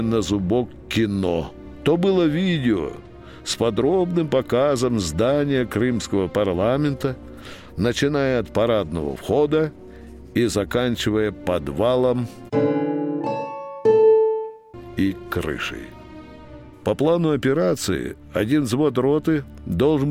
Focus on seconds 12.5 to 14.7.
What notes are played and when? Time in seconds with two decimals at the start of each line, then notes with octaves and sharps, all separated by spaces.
12.52 D3 E3 C#4
13.24 C#5 A5
13.85 A4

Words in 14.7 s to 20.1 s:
и крышей. По плану операции один взвод роты должен